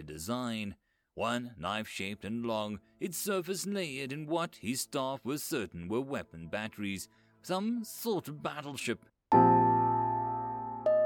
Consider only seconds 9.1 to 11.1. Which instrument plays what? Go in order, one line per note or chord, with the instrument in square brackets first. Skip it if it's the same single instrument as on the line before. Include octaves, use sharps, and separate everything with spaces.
[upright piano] A#1 A#2 F3 C4 G4 [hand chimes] A5
[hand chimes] D#5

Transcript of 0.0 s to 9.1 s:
in design. One knife shaped and long, its surface layered in what his staff was certain were weapon batteries, some sort of battleship,